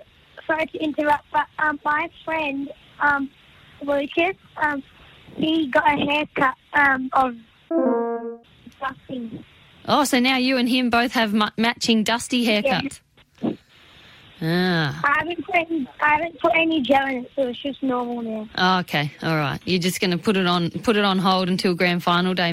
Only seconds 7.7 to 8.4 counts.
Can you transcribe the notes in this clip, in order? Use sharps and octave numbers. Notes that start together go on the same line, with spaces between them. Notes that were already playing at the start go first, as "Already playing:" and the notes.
E4
C4
A#3